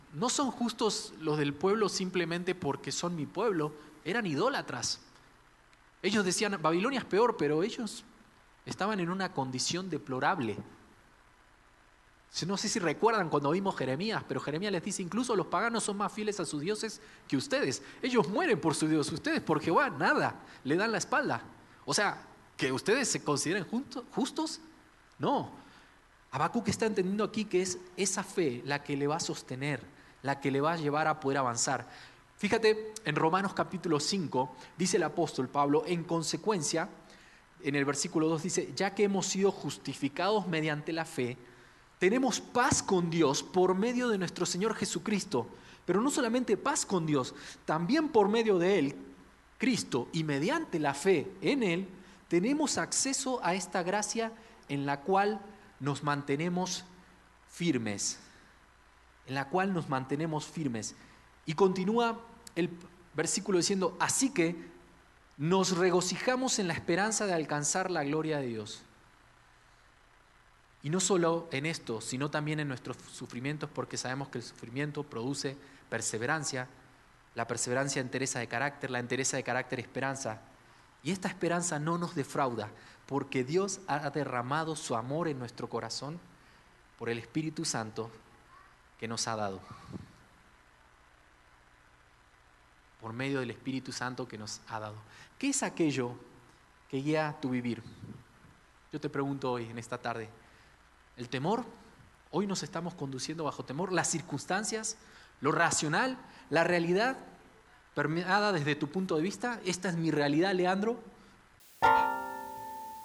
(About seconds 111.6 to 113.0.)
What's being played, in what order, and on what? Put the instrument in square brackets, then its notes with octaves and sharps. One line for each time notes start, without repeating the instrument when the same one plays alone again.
[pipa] G3 C4 G4 A#4 [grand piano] A5